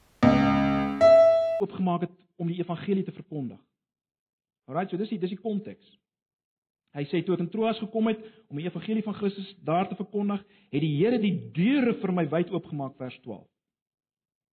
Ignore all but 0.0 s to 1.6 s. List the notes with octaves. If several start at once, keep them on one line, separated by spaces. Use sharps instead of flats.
C#2
E5